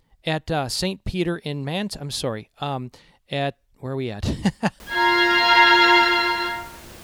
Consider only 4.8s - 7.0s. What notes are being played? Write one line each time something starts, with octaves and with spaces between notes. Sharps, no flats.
F4 A#5 F6 G#6 C7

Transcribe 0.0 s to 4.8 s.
at uh, St. Peter in Mant. I'm sorry, um, at where are we at?